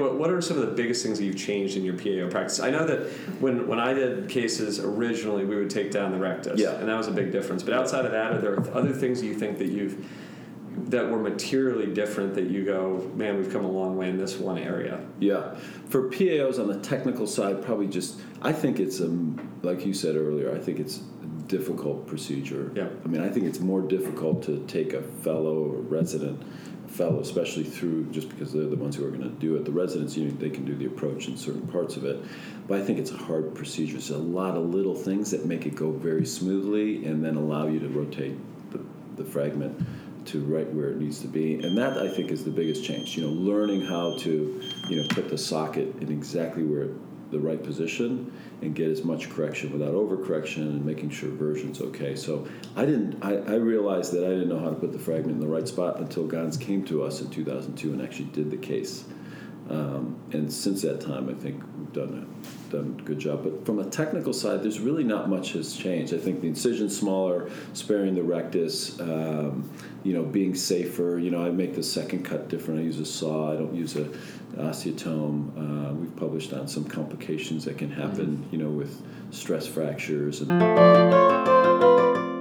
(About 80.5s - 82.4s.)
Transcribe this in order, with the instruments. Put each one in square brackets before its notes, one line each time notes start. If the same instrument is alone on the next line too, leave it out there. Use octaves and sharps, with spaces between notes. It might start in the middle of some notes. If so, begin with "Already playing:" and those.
Already playing: [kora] F3
A3
[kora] F3 [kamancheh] D5
[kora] F3
[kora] F4 [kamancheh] C#5
[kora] C4
[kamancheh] C5 [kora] D5
[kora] F4
[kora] F4 [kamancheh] B4
[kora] D5
D5